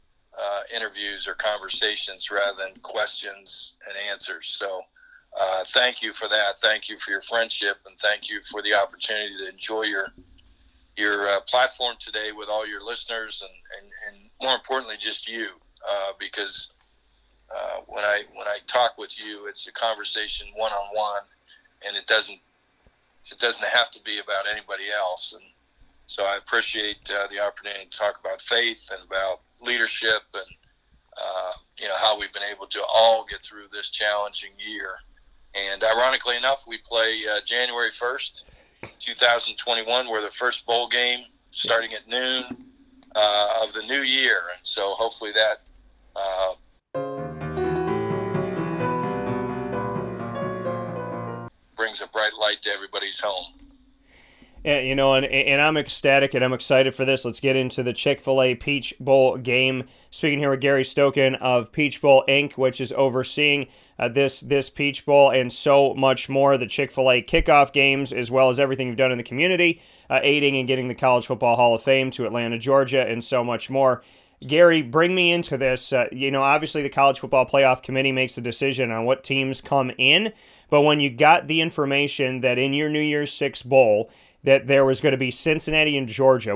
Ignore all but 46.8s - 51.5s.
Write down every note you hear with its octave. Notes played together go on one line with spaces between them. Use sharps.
C#3 C5
D#2
D#2
F#4
E3
F#4
A2 G4
B1
B1
E3
B2 B4
C2
B2
C2
A#2 B4
B1
A#2
C#5
B1
A#2 C5
A#1
B4
A#2
A#4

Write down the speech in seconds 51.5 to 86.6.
brings a bright light to everybody's home. Yeah, you know, and, and I'm ecstatic and I'm excited for this. Let's get into the Chick fil A Peach Bowl game. Speaking here with Gary Stokan of Peach Bowl Inc., which is overseeing uh, this this Peach Bowl and so much more. The Chick fil A kickoff games, as well as everything you've done in the community, uh, aiding and getting the College Football Hall of Fame to Atlanta, Georgia, and so much more. Gary, bring me into this. Uh, you know, obviously the College Football Playoff Committee makes a decision on what teams come in, but when you got the information that in your New Year's Six Bowl, that there was going to be Cincinnati and Georgia.